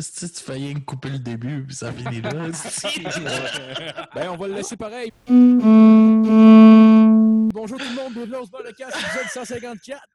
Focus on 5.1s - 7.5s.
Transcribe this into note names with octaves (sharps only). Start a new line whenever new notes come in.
B3
A3
A3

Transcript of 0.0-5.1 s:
Si tu fais rien que couper le début, puis ça finit là. Ben, on va le laisser pareil.